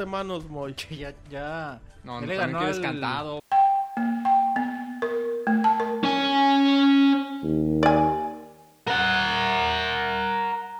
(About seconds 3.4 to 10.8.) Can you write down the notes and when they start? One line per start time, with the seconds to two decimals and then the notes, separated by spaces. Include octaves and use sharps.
3.52 G5
3.97 A#3
4.25 G5
4.56 B3
5.02 A#4
5.47 A3
5.64 A5
5.80 A#4
6.04 C#4 G#5
7.43 D#2
7.83 D5 G#5
8.87 A#4 F#5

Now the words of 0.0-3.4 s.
manos, Moy. Que ya, ya. No, ya no le ganó quieres al- cantado,